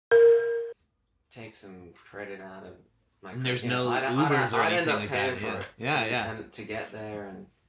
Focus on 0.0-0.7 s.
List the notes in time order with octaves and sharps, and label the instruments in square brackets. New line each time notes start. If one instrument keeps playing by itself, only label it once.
[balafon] A#4